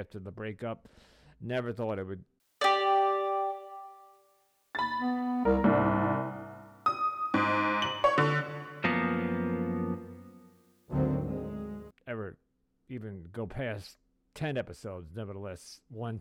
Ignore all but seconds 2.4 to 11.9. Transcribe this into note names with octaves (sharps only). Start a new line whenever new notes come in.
G4 D5
B5 A6
B3
C2 A#4
C2 G#2 D4
D#6
G#2
F#7
C#5
D3
F#2 F3 A#3 B3
G#1 D2 D3 F#3 C4
G#3